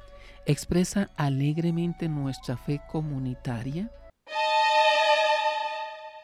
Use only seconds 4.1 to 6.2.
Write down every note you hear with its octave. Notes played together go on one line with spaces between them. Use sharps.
D#5 A5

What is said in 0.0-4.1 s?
expresa alegremente nuestra fe comunitaria